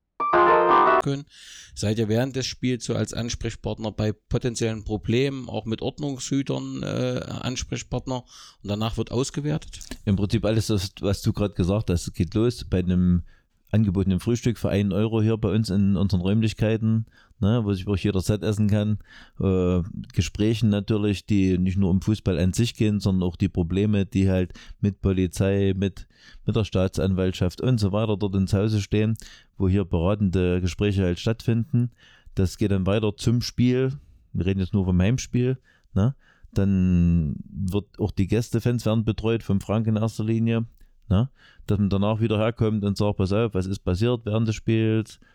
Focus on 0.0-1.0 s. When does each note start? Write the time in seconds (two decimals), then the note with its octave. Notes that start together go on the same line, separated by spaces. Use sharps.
0.20 D6
0.33 F3 G#3 G5 C6
0.46 A4 A#4 C5 D#5
0.69 B3 D#4 G4 C6
0.86 F#4 E5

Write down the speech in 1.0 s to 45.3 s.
können. Seid ihr während des Spiels so als Ansprechpartner bei potenziellen Problemen, auch mit Ordnungshütern äh, Ansprechpartner und danach wird ausgewertet? Im Prinzip alles, was du gerade gesagt hast, geht los bei einem angebotenen Frühstück für einen Euro hier bei uns in unseren Räumlichkeiten, ne, wo sich wirklich jeder Set essen kann. Äh, Gesprächen natürlich, die nicht nur um Fußball an sich gehen, sondern auch die Probleme, die halt mit Polizei, mit, mit der Staatsanwaltschaft und so weiter dort ins Hause stehen, wo hier beratende Gespräche halt stattfinden. Das geht dann weiter zum Spiel. Wir reden jetzt nur vom Heimspiel. Ne? Dann wird auch die Gästefans werden betreut vom Frank in erster Linie. Ne? Dass man danach wieder herkommt und sagt, pass auf, was ist passiert während des Spiels?